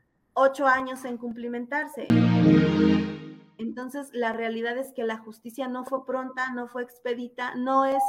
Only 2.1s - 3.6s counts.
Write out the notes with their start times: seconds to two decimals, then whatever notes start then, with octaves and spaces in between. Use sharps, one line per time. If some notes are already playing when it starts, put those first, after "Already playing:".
Already playing: A#2 F3 A#3 D#4
2.38 F2 D#3 G#3 D#4 A#4